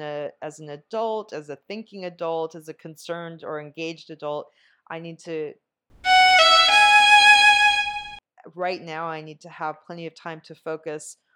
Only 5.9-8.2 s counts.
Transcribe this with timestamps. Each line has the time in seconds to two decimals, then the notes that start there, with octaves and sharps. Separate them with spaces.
6.06 F#5
6.39 E5
6.71 G#5